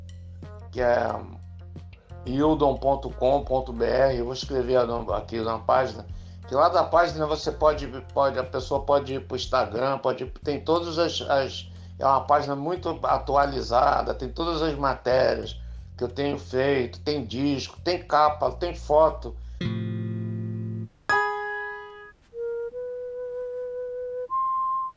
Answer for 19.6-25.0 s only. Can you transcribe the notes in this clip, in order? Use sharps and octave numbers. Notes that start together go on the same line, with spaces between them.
A2 C3 F3
G#4 B5 D#6 G#6
A#4
B4
C6